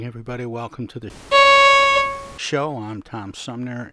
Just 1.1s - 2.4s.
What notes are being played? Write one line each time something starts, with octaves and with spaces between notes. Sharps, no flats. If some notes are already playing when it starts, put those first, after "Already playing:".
C#5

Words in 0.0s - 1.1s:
everybody. Welcome to the